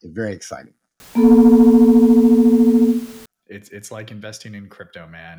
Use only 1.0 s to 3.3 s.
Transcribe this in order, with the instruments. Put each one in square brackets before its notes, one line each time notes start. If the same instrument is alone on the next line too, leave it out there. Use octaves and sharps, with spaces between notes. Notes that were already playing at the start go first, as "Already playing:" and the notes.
[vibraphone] A#3 B3 A4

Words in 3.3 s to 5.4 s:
it's it's like investing in crypto, man.